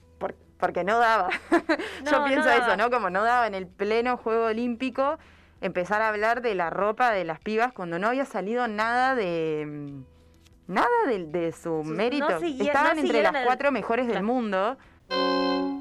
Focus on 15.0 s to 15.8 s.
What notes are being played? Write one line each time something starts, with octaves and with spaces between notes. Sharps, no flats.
F#3 C#4 C5